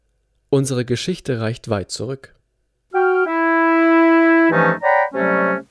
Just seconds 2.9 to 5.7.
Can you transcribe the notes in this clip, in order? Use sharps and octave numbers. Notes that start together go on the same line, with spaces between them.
F#4 G5 F6
E4
G2 E3 F3 A3 C#4 D#4
C#5 D5 F#5 G5 A#5 B5
C3 F#3 G3 A3 C#4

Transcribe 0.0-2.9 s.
Unsere Geschichte reicht weit zurück.